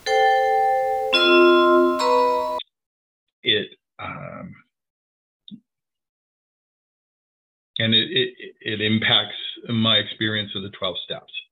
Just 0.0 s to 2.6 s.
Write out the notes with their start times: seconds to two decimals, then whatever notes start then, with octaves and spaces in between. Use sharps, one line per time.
0.06 A4 C5 G5
1.13 C4 F4 D#5 C6 E6
1.99 B4 D#5 A#5 B5 C#6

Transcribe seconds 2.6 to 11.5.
it and it, it, it impacts my experience of the 12 steps